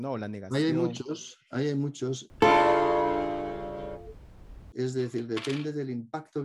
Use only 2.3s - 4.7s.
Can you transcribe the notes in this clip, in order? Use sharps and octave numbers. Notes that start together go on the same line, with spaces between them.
G2 C#3 E4 F4 A4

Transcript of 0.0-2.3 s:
¿no? La negación. Ahí hay muchos, ahí hay muchos.